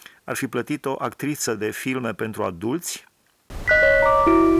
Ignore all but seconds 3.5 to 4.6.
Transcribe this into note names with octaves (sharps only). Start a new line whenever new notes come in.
D#5 F#6 B6
C#5 D#5
A#5 D6
E4 F#4 D7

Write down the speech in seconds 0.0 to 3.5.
ar fi plătit o actriță de filme pentru adulți